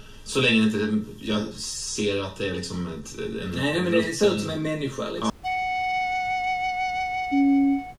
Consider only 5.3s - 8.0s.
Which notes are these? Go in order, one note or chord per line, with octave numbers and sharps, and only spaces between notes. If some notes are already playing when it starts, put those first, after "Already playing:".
F#5
C#4